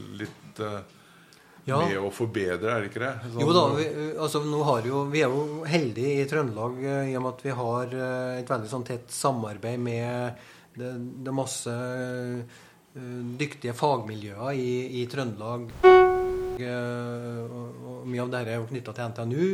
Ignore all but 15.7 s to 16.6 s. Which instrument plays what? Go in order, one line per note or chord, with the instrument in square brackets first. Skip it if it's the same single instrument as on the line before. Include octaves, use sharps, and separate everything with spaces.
[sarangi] F#4